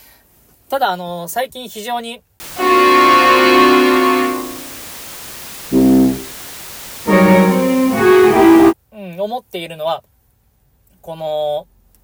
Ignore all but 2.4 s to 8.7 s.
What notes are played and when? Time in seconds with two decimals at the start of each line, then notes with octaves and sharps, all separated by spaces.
2.60 A#3 C4 D4 F4 F#4
5.71 C2
7.08 F#3 G3 D#4 A#4 C#5
7.41 C4
7.96 A#3 F#4 G#4
8.31 A#3 D#4 E4 G4 G#4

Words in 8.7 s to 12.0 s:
うん、思っているのは、この、